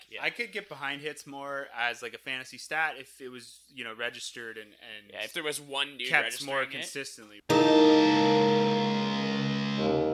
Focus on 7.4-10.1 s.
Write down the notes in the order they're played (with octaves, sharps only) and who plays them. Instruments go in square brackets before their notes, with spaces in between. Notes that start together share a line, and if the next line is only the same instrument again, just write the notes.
[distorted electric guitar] C#2 A5 [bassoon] A#3 [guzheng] D#4 [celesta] E4 G#4 A#4
[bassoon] D#2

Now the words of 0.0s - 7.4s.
yeah. I could get behind hits more as like a fantasy stat if it was you know registered and and Yeah, if there was one dude kept more registering it, consistently,